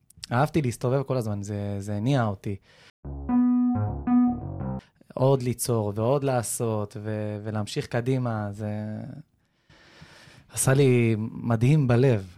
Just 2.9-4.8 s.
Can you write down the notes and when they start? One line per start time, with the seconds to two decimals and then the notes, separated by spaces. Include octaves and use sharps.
3.05 C#2
3.29 B3
3.75 G#2
3.87 C#2
4.07 B3
4.27 D1
4.41 F#1
4.60 C2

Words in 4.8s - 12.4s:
עוד ליצור ועוד לעשות ו, ולהמשיך קדימה, זה עשה לי מדהים בלב.